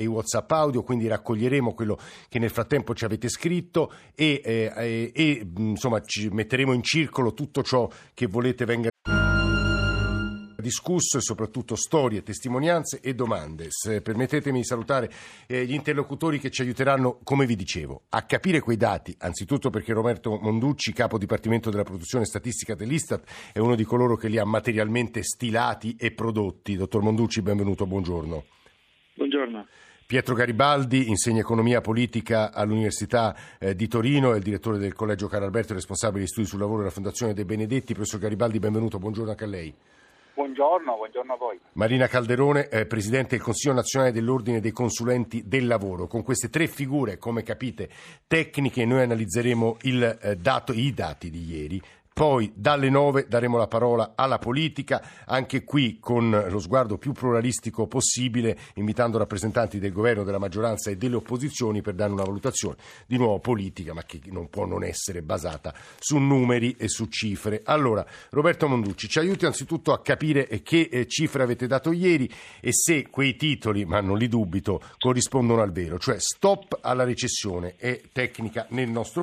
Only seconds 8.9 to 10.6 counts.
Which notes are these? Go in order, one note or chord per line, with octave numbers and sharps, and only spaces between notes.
G#1 G2 G3 G#3 E4 F6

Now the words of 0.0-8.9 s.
i WhatsApp audio, quindi raccoglieremo quello che nel frattempo ci avete scritto e, eh, e insomma ci metteremo in circolo tutto ciò che volete venga